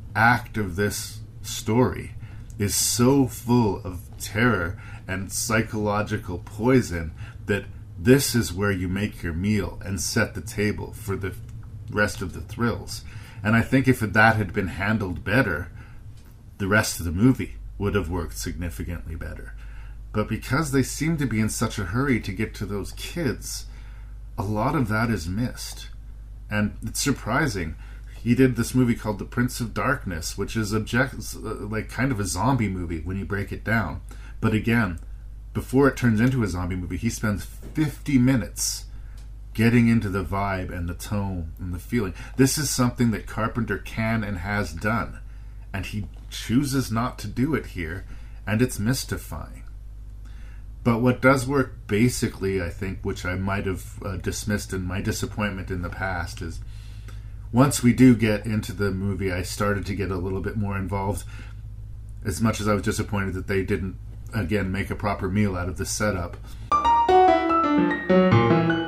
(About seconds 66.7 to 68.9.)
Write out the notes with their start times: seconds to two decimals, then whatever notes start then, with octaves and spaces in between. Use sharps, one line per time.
66.72 D6
66.85 A#5
67.09 F#4
67.28 E4
67.49 E6
67.64 D4
67.78 F3
67.91 A#6
68.09 F#3
68.32 A#2
68.50 E3
68.70 F#6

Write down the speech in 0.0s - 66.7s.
act of this story is so full of terror and psychological poison that this is where you make your meal and set the table for the rest of the thrills. And I think if that had been handled better, the rest of the movie would have worked significantly better. But because they seem to be in such a hurry to get to those kids, a lot of that is missed. And it's surprising. He did this movie called The Prince of Darkness, which is object like kind of a zombie movie when you break it down. But again, before it turns into a zombie movie, he spends 50 minutes getting into the vibe and the tone and the feeling. This is something that Carpenter can and has done, and he chooses not to do it here, and it's mystifying. But what does work basically, I think, which I might have uh, dismissed in my disappointment in the past, is once we do get into the movie, I started to get a little bit more involved. As much as I was disappointed that they didn't, again, make a proper meal out of the setup,